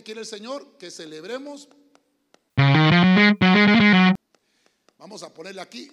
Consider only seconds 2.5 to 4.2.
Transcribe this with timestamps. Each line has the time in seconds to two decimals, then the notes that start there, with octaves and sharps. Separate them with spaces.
2.58 C#3
2.75 D#3
2.92 F3
3.04 F#3
3.16 G#3
3.42 F#3
3.54 G#3
3.67 G#3
3.75 A#3
3.80 G#3
3.93 F#3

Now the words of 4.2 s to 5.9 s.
Vamos a ponerle aquí,